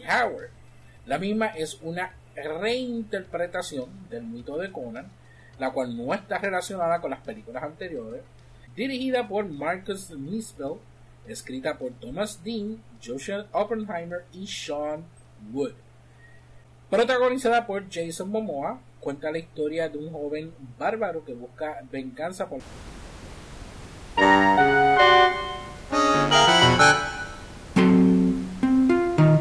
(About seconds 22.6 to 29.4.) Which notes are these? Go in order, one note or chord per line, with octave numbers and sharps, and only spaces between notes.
G2 A#5
C#3 F#5
F#4 G4 D5 F#5 C6
C#4 D4 G#4 D#5
G1
G#4 A#4 E5 F5 G5 F6 F#7
F3 E4 F#5 G5
E2 B2 B5
D3 A4 D5 G5 G#5 E6 F#6
F#3 C4 A4 C6
C4
F4
D#3 D#4 F4